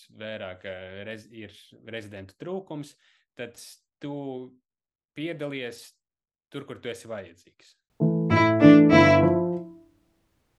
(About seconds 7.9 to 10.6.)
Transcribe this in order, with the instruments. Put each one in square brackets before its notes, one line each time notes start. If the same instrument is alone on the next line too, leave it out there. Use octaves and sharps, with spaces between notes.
[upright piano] E3 A3
[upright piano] A2 [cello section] E4
[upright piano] E3 A3 [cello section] D4
[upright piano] G1 [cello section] E4
[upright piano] F3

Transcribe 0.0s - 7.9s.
vērā, ka rez, ir rezidentu trūkums, tad tu piedalies tur, kur tu esi vajadzīgs.